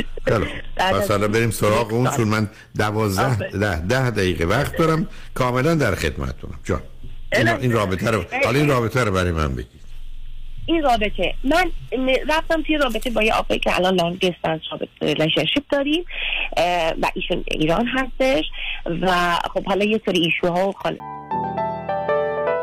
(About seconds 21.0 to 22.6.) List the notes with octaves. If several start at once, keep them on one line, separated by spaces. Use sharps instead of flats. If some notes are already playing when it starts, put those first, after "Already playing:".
Already playing: D2 D3 G5 A5 B5
E2 B2 G3 A5
G5
E5 A5
D5 G5
A4 D5
D5
B4 E5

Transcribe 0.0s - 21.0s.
پس حالا بریم سراغ اون. چون من دوازده ده, ده دقیقه وقت دارم. کاملا در خدمتتونم. جان. این, این رابطه رو حالا این رابطه رو برای من بگید. این رابطه. من رفتم توی رابطه با یه آقایی که الان long distance رابطه relationship داریم و ایشون ایران هستش. و خب حالا یه سری ایشوها و خان...